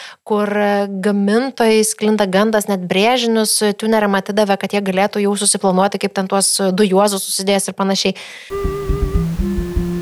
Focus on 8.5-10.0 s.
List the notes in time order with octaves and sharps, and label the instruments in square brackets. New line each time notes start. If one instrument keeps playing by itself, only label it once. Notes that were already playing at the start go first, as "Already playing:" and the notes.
Already playing: [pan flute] G4
[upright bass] D3
D3
D3
E3
[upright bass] G3 [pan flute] F4
[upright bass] F3
F3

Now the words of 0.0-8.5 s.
kur e, gamintojai sklinda gandas net brėžinius tuneriam atidavė, kad jie galėtų jau susiplanuoti, kaip ten tuos du juozus susidės ir panašiai.